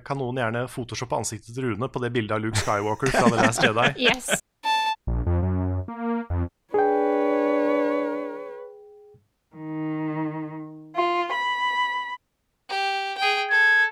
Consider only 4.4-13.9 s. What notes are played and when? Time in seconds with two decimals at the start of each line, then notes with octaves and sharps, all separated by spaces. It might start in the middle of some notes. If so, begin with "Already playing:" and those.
4.65 A5
5.07 A#1
5.27 F2
5.43 F#2
5.88 A#3
6.30 F2
6.74 D4 G#4 B4 C#5 G5
9.56 D#3
10.96 F4
11.33 B5
12.69 G4
13.17 G#4 G5
13.51 A4 G#6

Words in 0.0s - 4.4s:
kan noen gjerne photoshoppe ansiktet til Rune på det bildet av Luke Skywalker fra The Last Jedi? Yes,